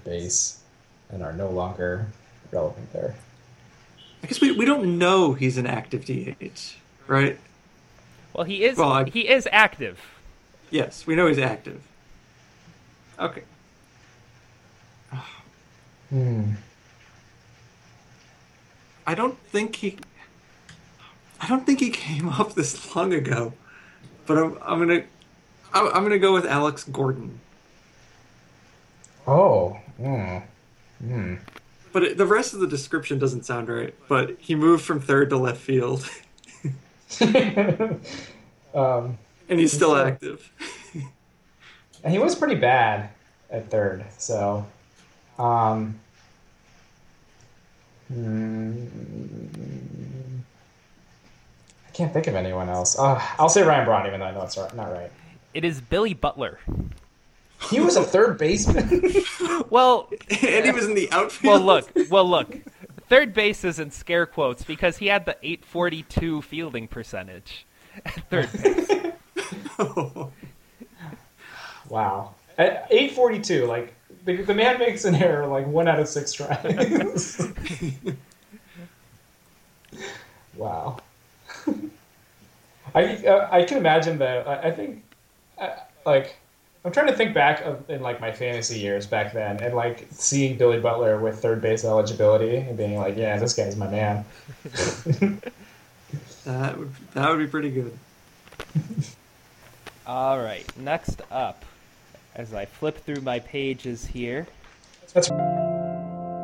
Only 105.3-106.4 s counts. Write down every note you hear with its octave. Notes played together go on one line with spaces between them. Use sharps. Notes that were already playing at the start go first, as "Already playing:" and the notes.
Already playing: F2 D3 F3 C5 E5
F5
E5